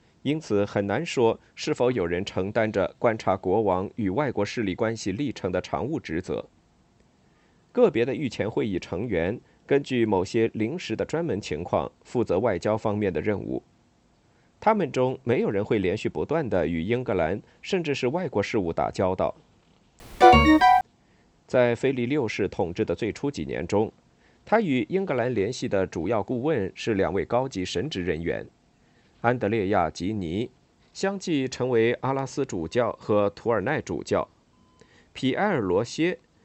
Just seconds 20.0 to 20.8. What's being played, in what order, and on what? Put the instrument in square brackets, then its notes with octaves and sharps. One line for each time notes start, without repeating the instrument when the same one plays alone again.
[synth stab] F4 B4 D6 [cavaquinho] D5 F#5
[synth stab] D2 A#3 [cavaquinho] C#5
[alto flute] D#4 [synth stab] A#6
[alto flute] F#5 [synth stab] G5 [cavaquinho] B5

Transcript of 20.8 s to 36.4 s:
在菲利六世统治的最初几年中，他与英格兰联系的主要顾问是两位高级神职人员：安德烈亚·吉尼，相继成为阿拉斯主教和图尔奈主教；皮埃尔·罗歇。